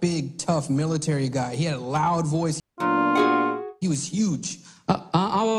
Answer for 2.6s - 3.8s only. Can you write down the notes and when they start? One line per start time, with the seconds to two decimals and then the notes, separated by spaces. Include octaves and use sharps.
2.80 A#2 F#3 B3 D4 F4
3.15 F#4 G#4 F#5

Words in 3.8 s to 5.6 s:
He was huge. ആ, ആ, ആ,